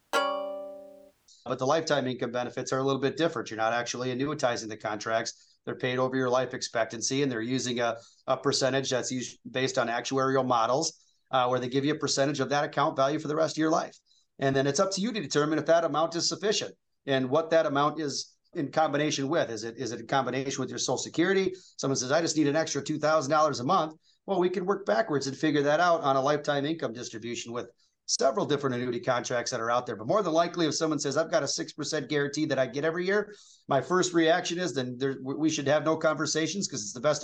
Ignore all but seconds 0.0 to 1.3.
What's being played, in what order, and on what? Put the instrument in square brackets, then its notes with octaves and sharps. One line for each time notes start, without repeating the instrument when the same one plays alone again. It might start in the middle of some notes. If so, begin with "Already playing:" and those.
[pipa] G3 C#4 C#5 D5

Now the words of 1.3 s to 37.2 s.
But the lifetime income benefits are a little bit different. You're not actually annuitizing the contracts they're paid over your life expectancy, and they're using a, a percentage that's based on actuarial models uh, where they give you a percentage of that account value for the rest of your life. And then it's up to you to determine if that amount is sufficient and what that amount is in combination with. Is it is it in combination with your Social Security? Someone says, I just need an extra two thousand dollars a month. Well, we can work backwards and figure that out on a lifetime income distribution with several different annuity contracts that are out there. But more than likely, if someone says, I've got a 6% guarantee that I get every year, my first reaction is then there, we should have no conversations because it's the best